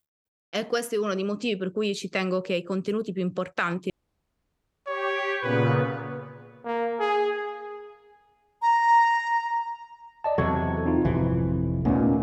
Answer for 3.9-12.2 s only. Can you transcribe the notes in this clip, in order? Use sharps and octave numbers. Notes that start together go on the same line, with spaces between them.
G4 C#5
A#2 C#3 B3 B4
A#3
G#4
A#5
D5 D#5 A5
E2 C3 F#3 A4 C#6 G#6
C4 D#4 F4
G#1 F2 C3 E3
D#2 A#2 A3 B3 C#4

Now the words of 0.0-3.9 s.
E questo è uno dei motivi per cui ci tengo che i contenuti più importanti,